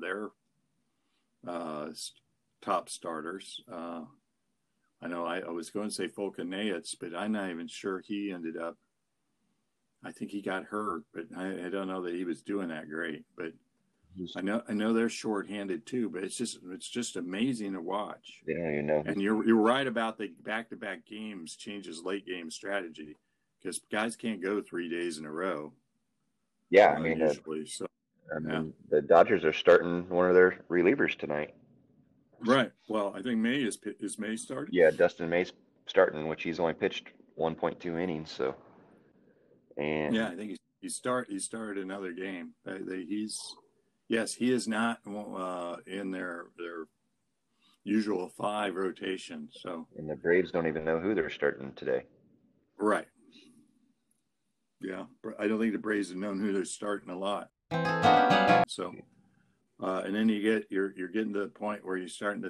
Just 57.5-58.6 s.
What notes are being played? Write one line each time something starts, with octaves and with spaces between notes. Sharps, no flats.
E3 C4
G#4 A4
G#3 A#3 B3 D4 F#4
C#4 G4
F#3 G3 G#4 B4 F5 F#5
B2 F3 A#3 E4 F4 C#5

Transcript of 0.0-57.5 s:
their uh, top starters. Uh, I know I, I was going to say Fulcanaeus, but I'm not even sure he ended up. I think he got hurt, but I, I don't know that he was doing that great. But I know I know they're shorthanded too. But it's just it's just amazing to watch. They don't know. And you're you're right about the back to back games changes late game strategy because guys can't go three days in a row. yeah, I uh, mean, uh. So I mean, the Dodgers are starting one of their relievers tonight. right. Well, I think May is is May starting. Yeah, Dustin May's starting, which he's only pitched 1.2 innings. So, and Yeah, I think he he start he started another game. He's yes, he is not uh, in their their usual five rotation. So and the Braves don't even know who they're starting today. right. Yeah, I don't think the Braves have known who they're starting a lot.